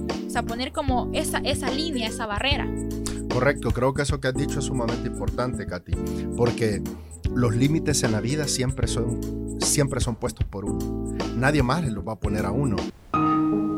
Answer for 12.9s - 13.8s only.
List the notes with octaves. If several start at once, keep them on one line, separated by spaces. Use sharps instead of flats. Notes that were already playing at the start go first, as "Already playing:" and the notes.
D#3 D#6
D#3
G#3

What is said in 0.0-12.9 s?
o sea, poner como esa, esa línea, esa barrera. Correcto, creo que eso que has dicho es sumamente importante, Katy, porque los límites en la vida siempre son, siempre son puestos por uno. Nadie más los va a poner a uno.